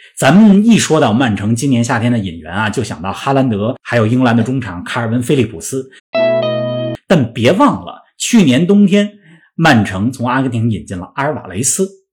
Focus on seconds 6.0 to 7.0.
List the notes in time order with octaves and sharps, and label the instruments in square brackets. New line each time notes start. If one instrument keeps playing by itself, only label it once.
[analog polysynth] B2 A3 E4 [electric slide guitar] E5
[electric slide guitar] D#5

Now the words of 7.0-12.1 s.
但别忘了，去年冬天曼城从阿根廷引进了阿尔瓦雷斯。